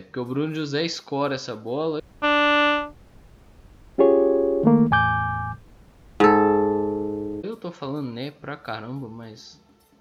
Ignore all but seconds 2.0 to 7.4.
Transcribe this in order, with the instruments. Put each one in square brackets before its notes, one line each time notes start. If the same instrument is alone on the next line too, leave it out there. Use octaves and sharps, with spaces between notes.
[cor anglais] D4
[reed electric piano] C#4 F4 G4 G#4 C#5
D#3 A3 A#3
E2 A2 G#5 D6 G6
[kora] G#2 A4